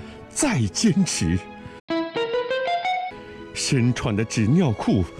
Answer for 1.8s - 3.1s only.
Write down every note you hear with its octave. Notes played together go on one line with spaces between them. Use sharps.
E4
A#4
B4
C5
F5
F#5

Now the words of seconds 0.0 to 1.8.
再坚持！